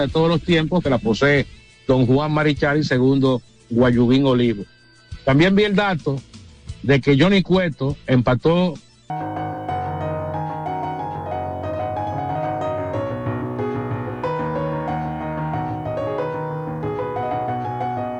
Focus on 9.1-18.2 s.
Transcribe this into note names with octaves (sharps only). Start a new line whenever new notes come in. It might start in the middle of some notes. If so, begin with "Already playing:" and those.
Already playing: D#3 F#5
G#1
G#1 F#5
G#1
F#1 F#5
D#3
D#3 D#5
D#3
D#3 G#5
D#3
F#2 F#5
D#3 F#5
F#1 G#5
F#1
D#5
F#2 F#5
F#1
G#1 D#5
D#5
G#1 F#5
G#1 G#5
G#5
C#3
F#5
D#3 F#5
D#5
G#1 F#5
F#2 D#5
F#2
B1 C#5
B2
B1
B1
B2 G#4
B1
B1
B2
D#3 B4
D#2
D#3 C#5
D#3
D#2 F#5
D#3
D#3 D#5
D#3
B1 F#5
B1
B1 D#5
B1 C#5
G#4
D#3 B4
D#3
D#3
D#2
B1 G#4
B2 B4
B2 F#5
D#5
B1 F#5
B2 F#5
B2 G#5
B2 F#5
B2 D#5